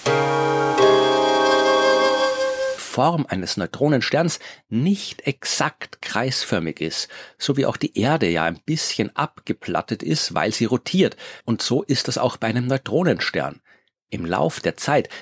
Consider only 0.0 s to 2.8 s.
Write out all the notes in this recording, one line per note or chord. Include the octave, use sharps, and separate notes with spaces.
C#3 C#4 D#4 A#4 G5
C3 G#3 C5 C#6